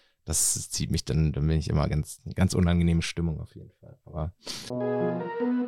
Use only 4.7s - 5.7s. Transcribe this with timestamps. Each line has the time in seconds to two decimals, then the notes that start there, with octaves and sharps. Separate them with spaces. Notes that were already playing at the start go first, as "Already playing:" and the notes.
Already playing: B2
4.80 G#4
5.00 F3
5.20 A#4
5.40 B3